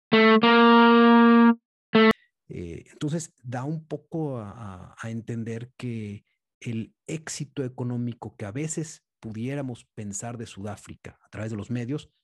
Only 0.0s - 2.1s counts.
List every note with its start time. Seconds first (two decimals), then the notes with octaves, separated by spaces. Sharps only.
0.13 A3
0.43 A#3
1.95 A3